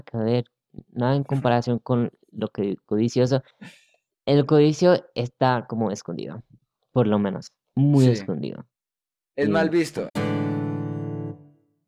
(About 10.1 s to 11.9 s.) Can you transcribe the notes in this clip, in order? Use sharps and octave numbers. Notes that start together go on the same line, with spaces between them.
A2 D3 E3 G#3 D4